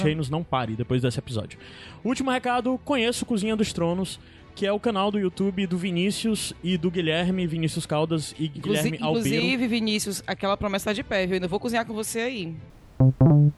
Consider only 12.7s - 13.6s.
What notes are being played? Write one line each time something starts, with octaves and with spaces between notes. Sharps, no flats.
C3
C3
E3
D3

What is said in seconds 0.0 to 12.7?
Sete Reinos não pare depois desse episódio. Último recado: conheço Cozinha dos Tronos, que é o canal do YouTube do Vinícius e do Guilherme, Vinícius Caldas e Inclusive, Guilherme Albeiro. inclusive, Vinícius, aquela promessa tá de pé, viu? Eu ainda vou cozinhar com você aí.